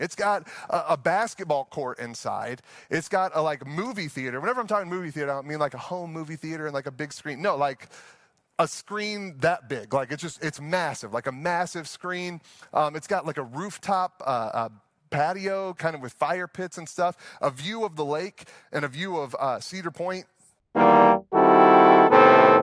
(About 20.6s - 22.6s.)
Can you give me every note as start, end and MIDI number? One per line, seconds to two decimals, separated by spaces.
20.76 21.12 40
20.76 21.12 51
20.76 21.12 55
20.76 21.12 58
21.34 22.06 51
21.34 22.06 55
21.34 22.06 60
21.34 22.06 64
21.34 22.06 66
21.34 22.06 69
22.11 22.59 45
22.11 22.59 48
22.11 22.59 51
22.11 22.59 59
22.11 22.59 60
22.11 22.59 69